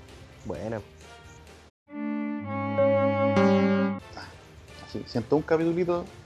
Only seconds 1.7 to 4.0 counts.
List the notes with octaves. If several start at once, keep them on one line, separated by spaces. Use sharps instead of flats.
A3 D4
G#2 C#4
C#5
G3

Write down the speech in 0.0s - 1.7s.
bueno.